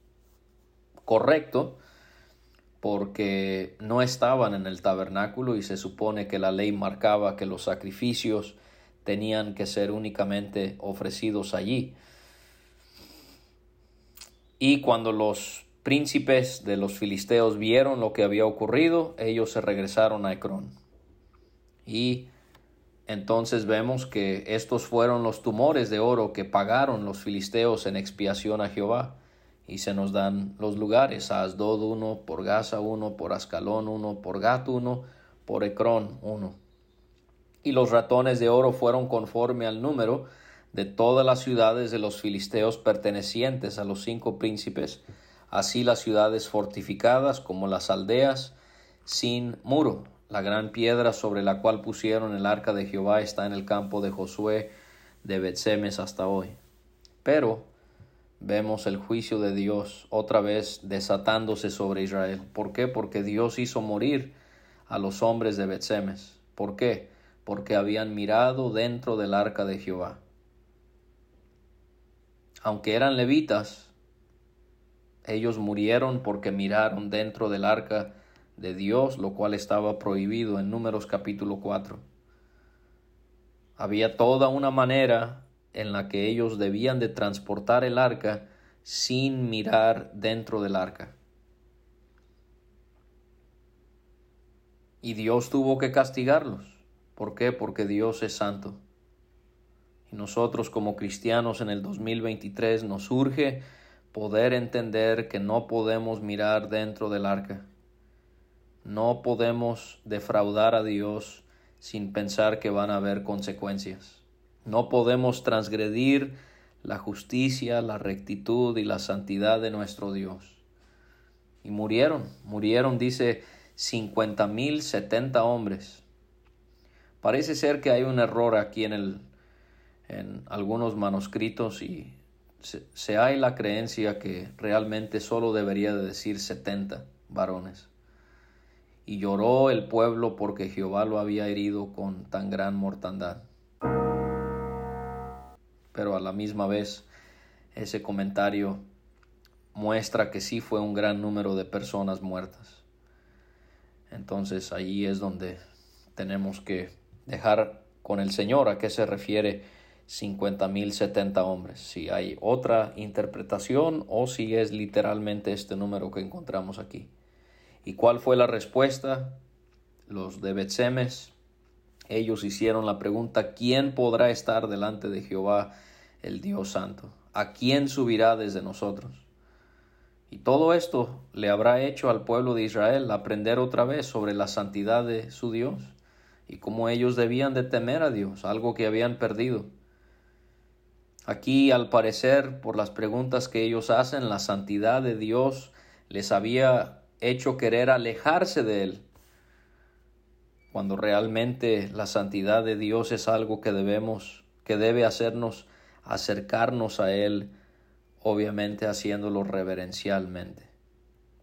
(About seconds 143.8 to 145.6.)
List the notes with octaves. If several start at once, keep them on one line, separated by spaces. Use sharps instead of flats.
C2 A#3 D#4 D#6